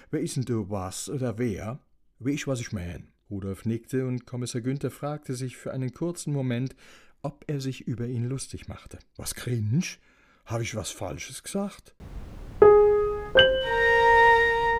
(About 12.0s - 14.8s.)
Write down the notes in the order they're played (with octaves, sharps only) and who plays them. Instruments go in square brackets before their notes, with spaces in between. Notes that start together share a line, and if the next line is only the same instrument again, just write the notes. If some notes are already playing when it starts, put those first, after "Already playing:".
[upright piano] G#4
C5 G6 F#7
[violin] A#4 A#5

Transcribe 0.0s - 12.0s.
Wer ist denn da was oder wer? Weißt was ich mein? Rudolf nickte und Kommissar Günther fragte sich für einen kurzen Moment, ob er sich über ihn lustig machte. Was cringe? Habe ich was Falsches gesagt?